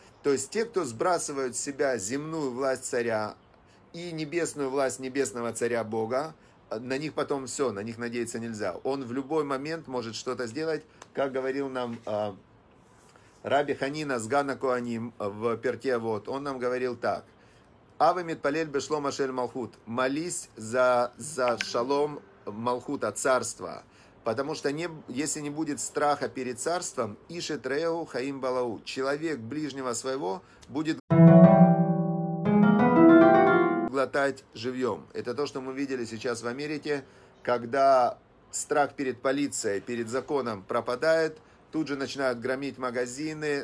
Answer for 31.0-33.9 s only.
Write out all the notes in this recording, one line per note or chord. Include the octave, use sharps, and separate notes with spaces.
E3
F#3
G3
G#3
A#3
B3
E4
F4
G4
F#4
F4